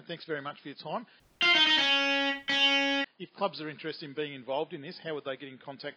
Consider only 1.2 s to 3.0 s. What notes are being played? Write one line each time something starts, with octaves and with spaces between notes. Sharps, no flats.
F4
D#4
D#4
C#4
C#4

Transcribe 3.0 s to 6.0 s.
If clubs are interested in being involved in this, how would they get in contact